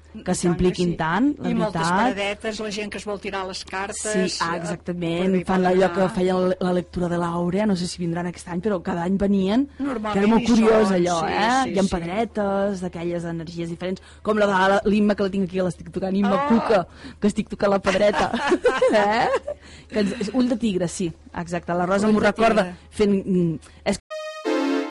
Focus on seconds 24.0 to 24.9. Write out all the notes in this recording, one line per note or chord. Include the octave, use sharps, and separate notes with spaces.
D#5
C#4 D#4 F4 A4 C5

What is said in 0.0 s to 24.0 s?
que I tant s'impliquin sí. tant, la I moltes veritat. paradetes, la gent que es vol tirar les cartes. Sí, ah, eh, exactament, per fan allò que feien la, la lectura de l'Àurea, no sé si vindran aquest any, però cada any venien, que Normalment era molt curiós allò, sí, eh? sí, Hi ha sí. pedretes d'aquelles energies diferents, com la de l'Imma, que la tinc aquí, que l'estic tocant, Imma Oh! Cuca, que estic tocant la pedreta, eh? Que ens, és ull de tigre, sí, exacte, la Rosa m'ho recorda, fent, mm, és